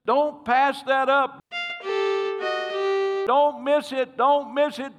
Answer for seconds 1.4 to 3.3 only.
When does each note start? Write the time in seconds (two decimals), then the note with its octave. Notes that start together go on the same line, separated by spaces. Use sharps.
1.52 F5
1.82 G4 A4
2.39 F#4 D#5
2.72 G4